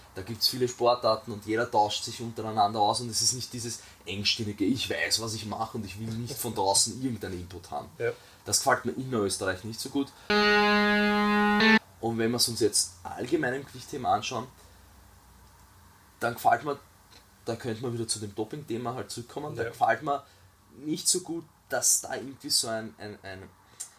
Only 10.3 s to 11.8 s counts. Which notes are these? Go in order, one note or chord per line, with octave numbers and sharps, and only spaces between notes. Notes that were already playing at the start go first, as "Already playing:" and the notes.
Already playing: G#3
A3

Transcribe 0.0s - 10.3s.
Da gibt es viele Sportarten und jeder tauscht sich untereinander aus und es ist nicht dieses engstimmige, ich weiß, was ich mache und ich will nicht von draußen irgendeinen Input haben. Ja. Das gefällt mir in Österreich nicht so gut.